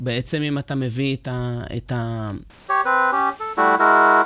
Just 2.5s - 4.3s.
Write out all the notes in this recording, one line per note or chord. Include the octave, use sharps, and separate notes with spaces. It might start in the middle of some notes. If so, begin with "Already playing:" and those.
G4 C#5
C4 B4
C#4 G4
A4
G3 A3 E4 F#4
G#3 E4 F#4 A#4